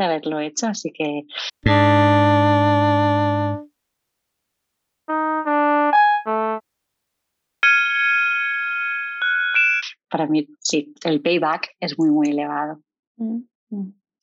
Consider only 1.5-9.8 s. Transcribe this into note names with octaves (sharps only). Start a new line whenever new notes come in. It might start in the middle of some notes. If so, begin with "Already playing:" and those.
G#2 D4
D#4
D4
G#5
A3
F6 G#6 C#7 D#7 G7
F#6
F#6 D7 E7